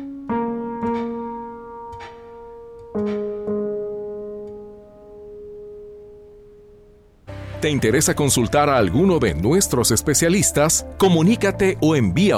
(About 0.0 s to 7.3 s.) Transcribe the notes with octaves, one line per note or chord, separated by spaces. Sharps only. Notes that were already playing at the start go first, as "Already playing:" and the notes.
Already playing: C#4
A#3
A#3
G#3
G#3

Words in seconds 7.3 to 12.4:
¿Te interesa consultar a alguno de nuestros especialistas? Comunícate o envía